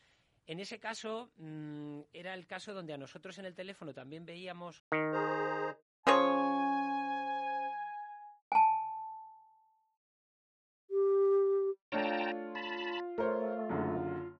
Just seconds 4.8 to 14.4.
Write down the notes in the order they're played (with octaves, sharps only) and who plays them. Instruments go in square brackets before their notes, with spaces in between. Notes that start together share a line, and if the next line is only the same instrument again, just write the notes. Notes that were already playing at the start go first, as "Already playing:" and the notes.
[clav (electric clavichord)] D#3
[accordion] G#4 C5 A#5
[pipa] F3 G#4 C#5 [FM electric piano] C#4 C5 [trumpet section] G#5
[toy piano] G#5 A5
[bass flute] G4
[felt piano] A3 D4 C#5 [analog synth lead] F4 [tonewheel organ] G5 A5 A#5
[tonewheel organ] A5 B5
[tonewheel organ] A3 [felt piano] A#4 C5 C#5
[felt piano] F#1 F#2 D3